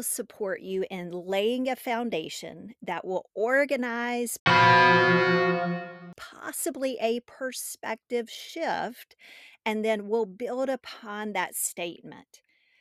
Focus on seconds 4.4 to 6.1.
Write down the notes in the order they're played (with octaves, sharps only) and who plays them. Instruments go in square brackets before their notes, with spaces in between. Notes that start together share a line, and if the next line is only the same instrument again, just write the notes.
[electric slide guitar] F3 [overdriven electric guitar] F#4 B5